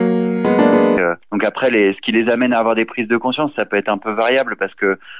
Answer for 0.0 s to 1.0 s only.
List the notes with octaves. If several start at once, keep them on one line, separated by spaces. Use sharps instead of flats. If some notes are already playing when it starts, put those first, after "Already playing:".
Already playing: F#3 A#3
G#3 B3
A#3 D4
G#3 B3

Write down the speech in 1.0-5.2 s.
Euh. Donc après, les, ce qui les amène à avoir des prises de conscience, ça peut être un peu variable parce que euh,